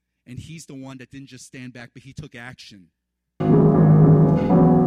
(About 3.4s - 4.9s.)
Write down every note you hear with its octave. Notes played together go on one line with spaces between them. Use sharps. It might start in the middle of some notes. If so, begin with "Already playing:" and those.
Already playing: G#1
F#2 C#3 E3 G#3
G#1
F#2 C#3 E3 G#3
E1
E2 C#3 F#3 B3